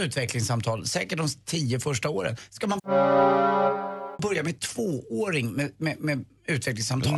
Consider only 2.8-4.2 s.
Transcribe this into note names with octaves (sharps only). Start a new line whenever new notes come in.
C#3 G3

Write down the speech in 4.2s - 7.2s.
börja med tvååring med, med, med utvecklingssamtal?